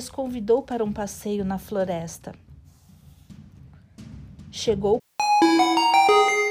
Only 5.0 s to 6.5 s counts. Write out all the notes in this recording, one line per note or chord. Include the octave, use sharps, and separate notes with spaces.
G#5
E4
F#5
A#5
G5
G#4
C7